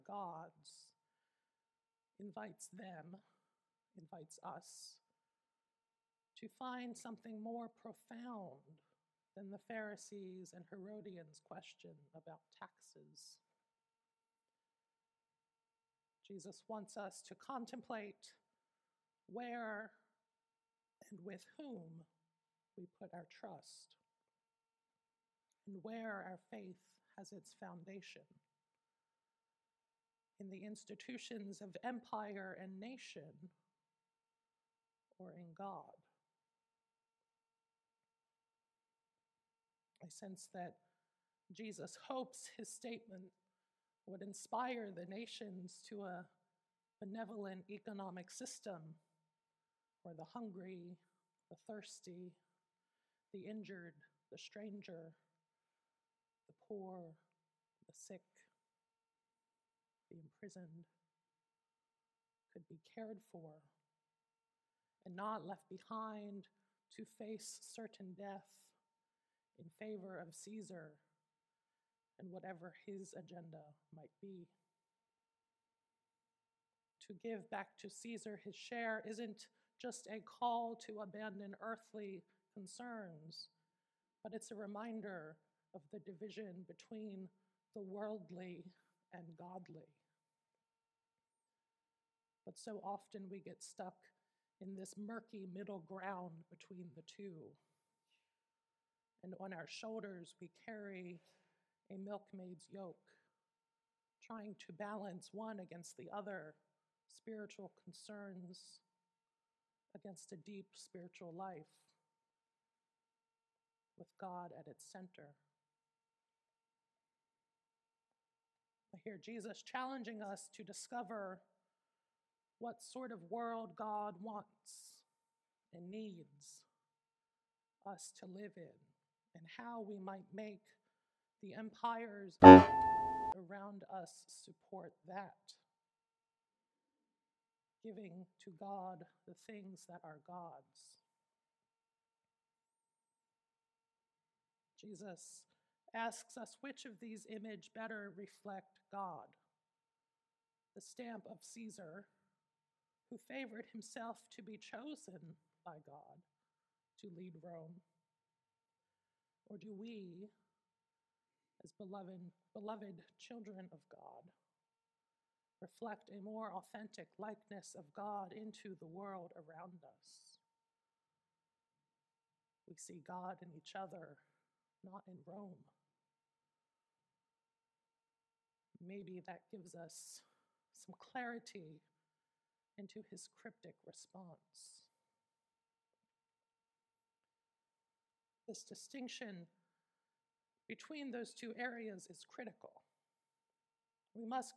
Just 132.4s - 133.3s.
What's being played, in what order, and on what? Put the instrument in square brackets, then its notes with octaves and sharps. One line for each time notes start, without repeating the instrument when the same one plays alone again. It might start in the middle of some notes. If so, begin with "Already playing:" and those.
[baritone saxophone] F#2 [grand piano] A5